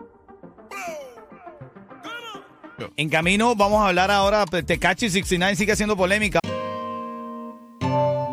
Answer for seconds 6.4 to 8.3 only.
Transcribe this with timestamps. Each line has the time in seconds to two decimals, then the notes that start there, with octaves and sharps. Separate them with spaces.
6.44 A#3 D#4 C5
7.81 C3 D5 A5